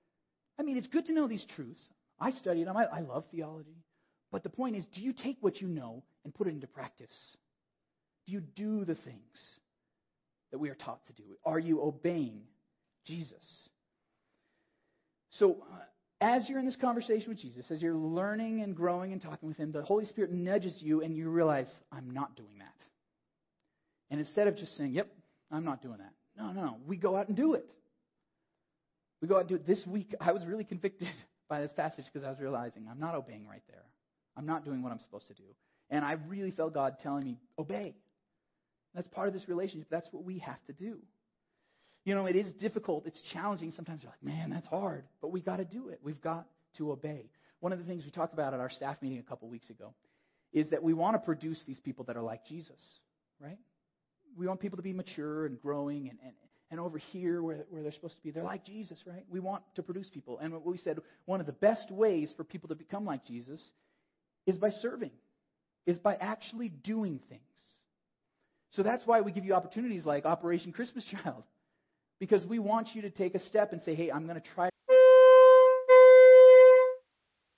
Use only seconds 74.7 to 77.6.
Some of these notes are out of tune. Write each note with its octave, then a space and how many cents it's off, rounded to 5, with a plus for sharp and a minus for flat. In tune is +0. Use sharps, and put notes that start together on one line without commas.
C5 -25
C5 -35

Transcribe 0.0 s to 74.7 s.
I mean, it's good to know these truths. I studied them. I, I love theology. But the point is, do you take what you know and put it into practice? Do you do the things that we are taught to do? Are you obeying Jesus? So, uh, as you're in this conversation with Jesus, as you're learning and growing and talking with Him, the Holy Spirit nudges you and you realize, I'm not doing that. And instead of just saying, Yep, I'm not doing that, no, no, we go out and do it. We go out and do it. This week, I was really convicted by this passage because I was realizing I'm not obeying right there. I'm not doing what I'm supposed to do. And I really felt God telling me, Obey. That's part of this relationship. That's what we have to do. You know, it is difficult. It's challenging. Sometimes you're like, man, that's hard. But we got to do it. We've got to obey. One of the things we talked about at our staff meeting a couple weeks ago is that we want to produce these people that are like Jesus, right? We want people to be mature and growing and, and, and over here where, where they're supposed to be, they're like Jesus, right? We want to produce people. And what we said, one of the best ways for people to become like Jesus is by serving, is by actually doing things. So that's why we give you opportunities like Operation Christmas Child. Because we want you to take a step and say, hey, I'm going to try